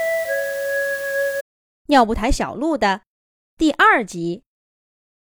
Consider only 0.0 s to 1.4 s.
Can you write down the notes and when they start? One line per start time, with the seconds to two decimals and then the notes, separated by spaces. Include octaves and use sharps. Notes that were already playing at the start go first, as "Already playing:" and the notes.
Already playing: E5
0.27 C#5